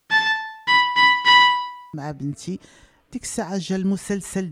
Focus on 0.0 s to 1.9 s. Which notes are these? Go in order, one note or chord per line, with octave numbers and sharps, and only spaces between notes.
A5
B5
B5
B5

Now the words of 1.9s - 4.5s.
مع بنتي. ديك الساعة جا المسلسل